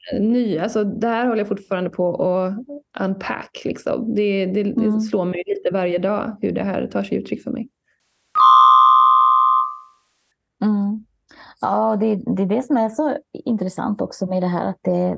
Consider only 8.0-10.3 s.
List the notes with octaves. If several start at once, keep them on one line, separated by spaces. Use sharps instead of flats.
C6 D6 D#6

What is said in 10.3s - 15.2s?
Mm. Ja, det, det är det som är så intressant också med det här att det,